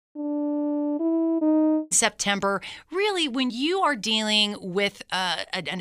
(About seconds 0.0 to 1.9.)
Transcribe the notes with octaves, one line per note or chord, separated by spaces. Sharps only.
D4
E4
D#4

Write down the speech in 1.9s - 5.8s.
September, really, when you are dealing with uh, an